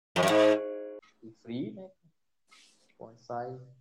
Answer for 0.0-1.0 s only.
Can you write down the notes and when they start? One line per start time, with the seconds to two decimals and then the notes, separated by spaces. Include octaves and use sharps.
0.16 F2
0.23 F#2
0.29 G#2